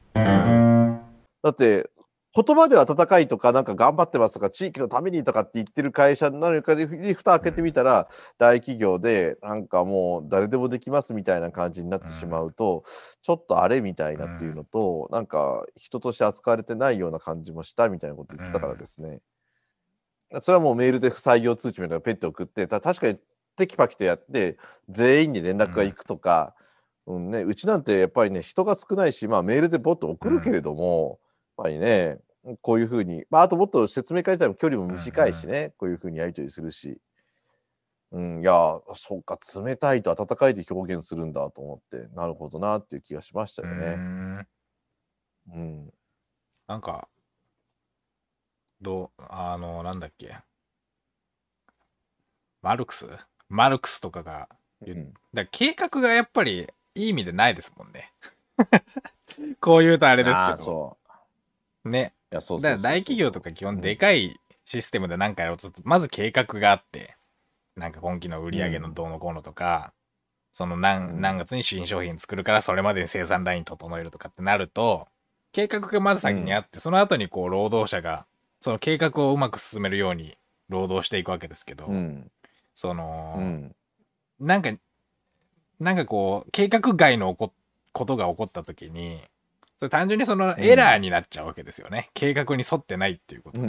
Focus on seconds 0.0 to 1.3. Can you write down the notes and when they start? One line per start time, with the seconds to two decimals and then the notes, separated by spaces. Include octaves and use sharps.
0.16 A2
0.25 G2
0.35 F2
0.45 A#2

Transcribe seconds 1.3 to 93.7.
だって、言葉では温かいとか、なんか頑張ってますとか、地域のためにとかって言ってる会社なのかで、で蓋開けてみたら、大企業で、なんかもう誰でもできますみたいな感じになってしまうと、ちょっとあれみたいなっていうのと、なんか人として扱われてないような感じもしたみたいなこと言ってたからですね。それはもうメールで不採用通知みたいなのをペッて送って、た確かにテキパキとやって、全員に連絡が行くとか、うんね、うちなんてやっぱりね、人が少ないし、まあメールでボッと送るけれども、ぱりね、こういうふうに、まあ、あともっと説明会自体も距離も短いしね、こういうふうにやり取りするし。うん、いや、そうか、冷たいと温かいで表現するんだと思って、なるほどなっていう気がしましたよね。んうん。なんか、どう、あの、なんだっけ。マルクス？マルクスとかが、うんだ計画がやっぱりいい意味でないですもんね。こう言うとあれですけど。ね。いや、そうだから大企業とか基本でかいシステムで何かやろうとすると、まず計画があって、なんか今期の売り上げのどうのこうのとか、その何うん何月に新商品作るからそれまでに生産ライン整えるとかってなると、計画がまず先にあって、その後にこう労働者がその計画をうまく進めるように労働していくわけですけど、うん。その、うん。なんか、なんかこう、計画外の起こことが起こった時に、それ単純にそのエラーになっちゃうわけですよね。計画に沿ってないっていうことで。